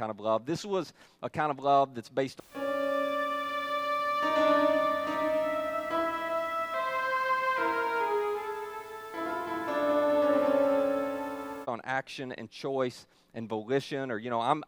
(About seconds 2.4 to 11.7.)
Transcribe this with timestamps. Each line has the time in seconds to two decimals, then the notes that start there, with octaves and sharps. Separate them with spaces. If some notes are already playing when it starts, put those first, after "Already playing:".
2.55 C#4 D5
4.22 D#4
4.36 D4
4.47 D#4
5.06 D#4 E5
5.90 E4 E5
6.32 E5
6.74 C5
7.58 E4 A#4
8.00 G#4
8.42 A4
9.14 E4
9.26 F4
9.47 E4
9.68 D4
9.89 D4
10.10 D4
10.22 C#4
10.33 C4
10.46 C#4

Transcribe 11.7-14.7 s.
on action and choice and volition or you know, I'm